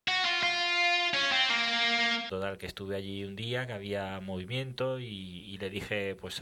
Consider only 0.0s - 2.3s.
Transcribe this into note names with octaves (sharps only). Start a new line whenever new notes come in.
F#4
F4
F4
C#4
C4
A#3